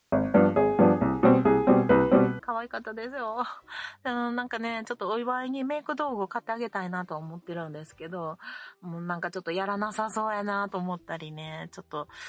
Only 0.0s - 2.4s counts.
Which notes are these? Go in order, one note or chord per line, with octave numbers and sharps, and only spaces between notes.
G#1
G2 F3 B3 D4
G#1 G#4
G2 F3 B3 D4
C2
B2 G3 C4
C2 G#4
B2 G3 C4
C2 B4
B2 G3 C4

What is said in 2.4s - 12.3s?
可愛かったですよ。うん、なんかね、ちょっとお祝いにメイク道具買ってあげたいなと思ってるんですけど、もうなんかちょっとやらなさそうやなと思ったりね、ちょっと、